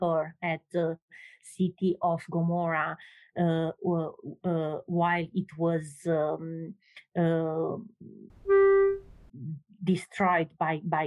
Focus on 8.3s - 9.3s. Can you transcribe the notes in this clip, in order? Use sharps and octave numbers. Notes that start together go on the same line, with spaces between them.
G4